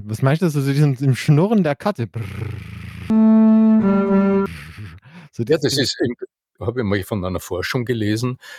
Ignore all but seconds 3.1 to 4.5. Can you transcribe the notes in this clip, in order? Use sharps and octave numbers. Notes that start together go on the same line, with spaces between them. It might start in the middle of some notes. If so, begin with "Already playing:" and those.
Already playing: A3
G3
G3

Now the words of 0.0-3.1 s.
Was meinst du, so diesem Schnurren der Katze? Brrr.